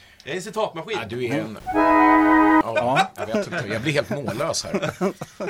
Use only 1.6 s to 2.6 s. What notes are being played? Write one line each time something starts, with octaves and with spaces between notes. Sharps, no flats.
F#5
D#4 G#4 B4 E5 G#5
D#5 F#5
E5
D#5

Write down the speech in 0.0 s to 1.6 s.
Det är en citatmaskin. Ja, du är en...